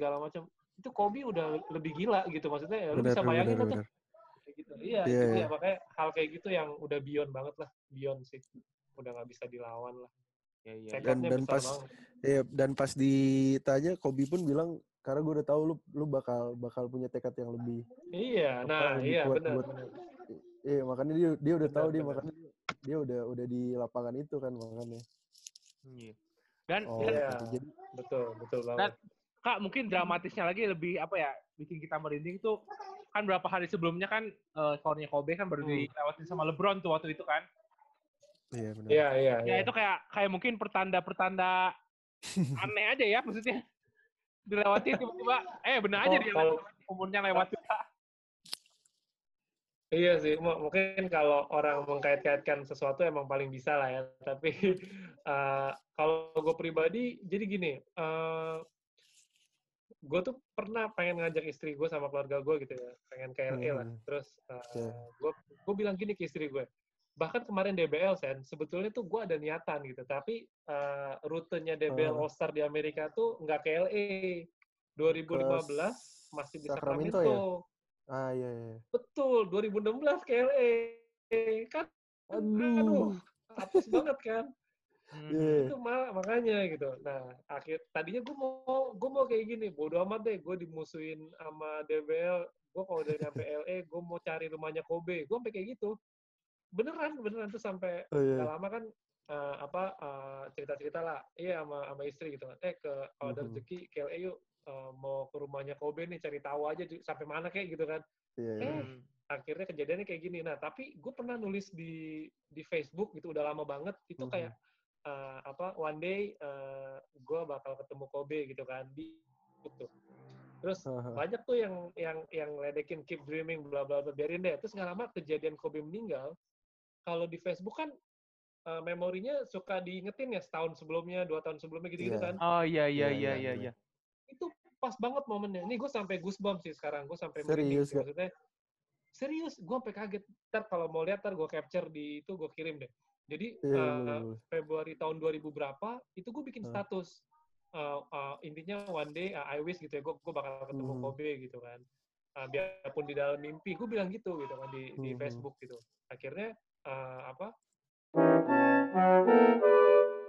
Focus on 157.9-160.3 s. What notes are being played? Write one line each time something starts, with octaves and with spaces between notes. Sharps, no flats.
D#3 E3 C#4 D#4 G4
B2 C#4 A5
F#3
A#3 B3 E4 A4 A#4 G5
G#4 B4 D5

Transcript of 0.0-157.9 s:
segala macam itu Kobe udah lebih gila gitu maksudnya ya, lu bisa bayangin benar. benar. kayak gitu iya Iya, itu iya. ya makanya hal kayak gitu yang udah beyond banget lah beyond sih udah nggak bisa dilawan lah Iya iya. Dan- dan pas- banget Iya, dan pas ditanya Kobe pun bilang karena gue udah tahu lu lu bakal bakal punya tekad yang lebih iya apa, nah lebih iya kuat benar buat- benar. Iya, makanya dia dia udah Benar, tahu dia benar. makanya dia udah udah di lapangan itu kan makanya. Iya. Dan, Oh, dan Iya. gitu. jadi betul betul Dan banget Kak, mungkin dramatisnya lagi lebih apa ya, bikin kita merinding tuh kan berapa hari sebelumnya kan eh skornya Kobe kan baru Hmm. dilewatin sama LeBron tuh waktu itu kan. iya benar. iya iya Ya iya. itu kayak kayak mungkin pertanda-pertanda aneh aja ya maksudnya. Dilewati tiba-tiba eh benar aja Oh, dia kalau- umurnya lewat juga. Iya sih, mu- mungkin kalau orang mengkait-kaitkan sesuatu emang paling bisa lah ya. Tapi eh, kalau gue pribadi, jadi gini, eh gue tuh pernah pengen ngajak istri gue sama keluarga gue gitu ya, pengen ke LA lah. Hmm. Terus Oke. gue gue bilang gini ke istri gue, bahkan kemarin DBL sen, sebetulnya tuh gue ada niatan gitu, tapi eh, rutenya DBL Oh. All Star di Amerika tuh nggak ke LA. 2015 masih di Sacramento Sacramento. ya? Ah iya iya. Betul, 2016 ke LA. Kan, Aduh. aduh, hapus banget kan. Hmm. Iya. Itu mah, makanya gitu. Nah, akhir tadinya gue mau gue mau kayak gini, bodo amat deh, gue dimusuhin sama DBL. Gue kalau udah nyampe LA, gue mau cari rumahnya Kobe. Gue sampai kayak gitu. Beneran, beneran tuh sampai Oh iya. gak lama kan eh, apa eh, cerita-cerita lah, iya sama sama istri gitu kan. Eh ke kalau ada Mhm. rezeki ke LA yuk eh, mau ke rumahnya Kobe nih cari tahu aja sampai mana kayak gitu kan. Iya. iya. Eh, Hmm. akhirnya kejadiannya kayak gini. Nah, tapi gue pernah nulis di di Facebook gitu udah lama banget itu kayak eh, apa one day gue bakal ketemu Kobe gitu kan di itu. Terus banyak tuh yang yang yang ledekin keep dreaming bla bla bla biarin deh. Terus nggak lama kejadian Kobe meninggal. Kalau di Facebook kan eh, memorinya suka diingetin ya setahun sebelumnya, dua tahun sebelumnya gitu-gitu Iya. kan. Oh iya Iya, iya iya, iya iya. iya. Itu pas banget momennya. Ini gue sampai goosebumps sih sekarang. Gue sampai Serius, merinding. Kak? maksudnya. Serius, gue sampai kaget. Ntar kalau mau lihat, ntar gue capture di itu gue kirim deh. Jadi boleh, boleh. Februari tahun 2000 berapa, itu gue bikin status. uh, uh, intinya one day uh, I wish gitu ya gue gue bakal ketemu Hmm. Kobe gitu kan uh, biarpun di dalam mimpi gue bilang gitu gitu kan di di Hmm. Facebook gitu akhirnya uh, apa